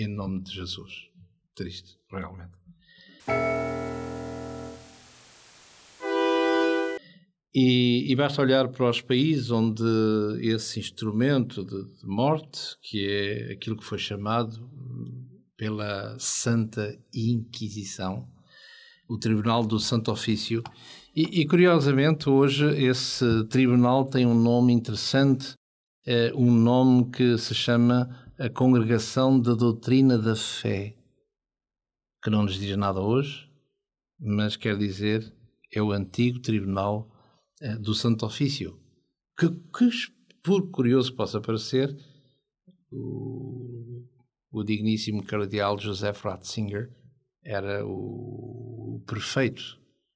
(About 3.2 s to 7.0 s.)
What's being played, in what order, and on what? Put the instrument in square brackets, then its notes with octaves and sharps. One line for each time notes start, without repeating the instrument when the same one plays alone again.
[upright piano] E1 E5 C#7
[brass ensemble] E4 G4 B4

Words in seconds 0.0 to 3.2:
Em nome de Jesus. Triste, realmente.